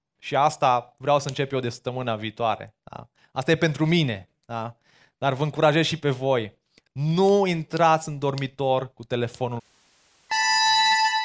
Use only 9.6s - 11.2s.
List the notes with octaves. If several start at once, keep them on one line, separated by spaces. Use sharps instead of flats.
A5 B5